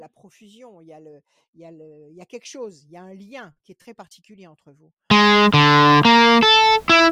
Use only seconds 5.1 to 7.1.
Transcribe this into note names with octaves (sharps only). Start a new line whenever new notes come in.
G#3
D3
A#3
A4
E4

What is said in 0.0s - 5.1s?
la profusion, il y a, le, il, y a le, il y a quelque chose, il y a un lien qui est très particulier entre vous.